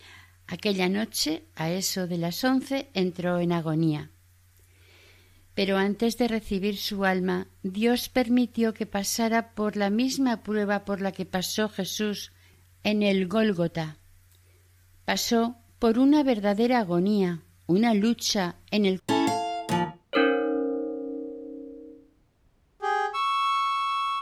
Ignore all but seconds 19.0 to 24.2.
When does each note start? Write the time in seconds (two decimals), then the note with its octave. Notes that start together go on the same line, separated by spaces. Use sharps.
19.08 C#4 E4 A4
19.27 F5
19.69 D#2 F3
20.13 C#4 D#4 A#4 C5 C#5
22.82 G4 G#4
23.14 C#6 E6